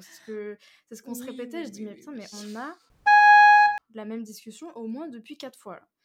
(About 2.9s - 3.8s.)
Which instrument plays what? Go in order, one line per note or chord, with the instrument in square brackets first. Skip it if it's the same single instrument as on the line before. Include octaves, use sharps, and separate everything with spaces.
[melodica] G#5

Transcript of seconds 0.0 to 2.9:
C'est ce que, c'est ce qu'on se répétait. je dis, mais putain, mais on a